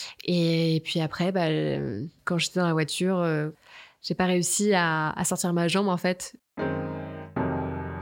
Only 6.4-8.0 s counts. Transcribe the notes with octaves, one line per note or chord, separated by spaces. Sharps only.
F#2 D#3 G#3 C4
F1 F2 C3 D#3 F#3